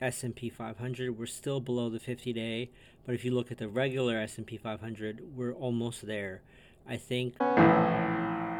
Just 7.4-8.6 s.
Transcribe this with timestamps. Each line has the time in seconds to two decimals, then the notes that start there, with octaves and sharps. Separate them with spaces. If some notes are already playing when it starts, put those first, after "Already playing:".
Already playing: B3 C#4
7.57 A#1 A2 E3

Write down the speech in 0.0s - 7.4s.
S&P 500, we're still below the 50-day, but if you look at the regular S&P 500, we're almost there. I think